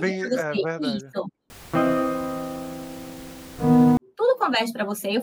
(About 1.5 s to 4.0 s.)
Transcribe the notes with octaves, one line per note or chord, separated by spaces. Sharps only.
E3 C4 D#5
D#3 B3